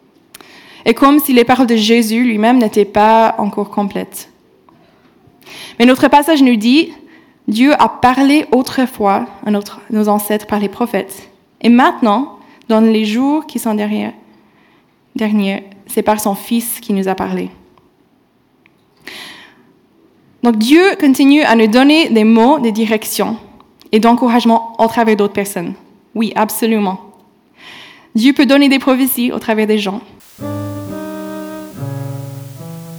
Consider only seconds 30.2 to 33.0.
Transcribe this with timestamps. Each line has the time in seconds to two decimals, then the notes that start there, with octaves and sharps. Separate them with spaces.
30.38 G#2 D4
30.87 G3 D#4
31.74 A#2 C#3
32.56 E3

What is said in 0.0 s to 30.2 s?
Et comme si les paroles de Jésus lui-même n'étaient pas encore complètes. Mais notre passage nous dit, Dieu a parlé autrefois à nos ancêtres par les prophètes. Et maintenant, dans les jours qui sont derrière, derniers, c'est par son Fils qui nous a parlé. Donc Dieu continue à nous donner des mots de direction et d'encouragement au travers d'autres personnes. Oui, absolument. Dieu peut donner des prophéties au travers des gens,